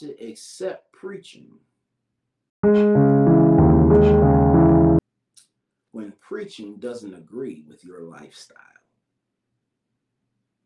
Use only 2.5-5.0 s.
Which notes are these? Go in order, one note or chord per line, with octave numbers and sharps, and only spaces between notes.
G#3
C#3
E3
D#2
G#3
C#3
E3